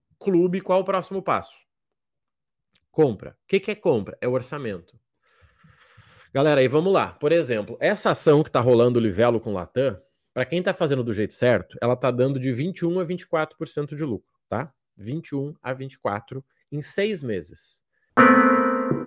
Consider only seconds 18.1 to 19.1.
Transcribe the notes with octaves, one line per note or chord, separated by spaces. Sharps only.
A3 B3 C4 A#4 B4